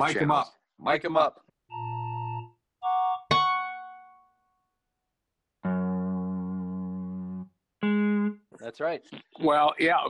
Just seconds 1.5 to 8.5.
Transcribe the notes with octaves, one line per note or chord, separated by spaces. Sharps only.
A#2 A5 A#5
F#5 A#5 C#6 D6
F#5 C#6
F#2
G#3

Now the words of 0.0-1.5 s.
Mic him up. Mic him up.